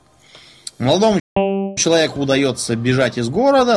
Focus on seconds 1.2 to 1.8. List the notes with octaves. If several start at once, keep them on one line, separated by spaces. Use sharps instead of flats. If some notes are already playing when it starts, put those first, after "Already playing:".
G3